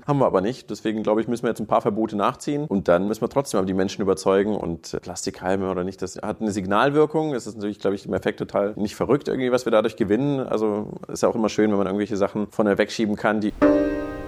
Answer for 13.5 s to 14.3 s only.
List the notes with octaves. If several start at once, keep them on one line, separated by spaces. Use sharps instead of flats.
A#3 D4 D#4 G4 C5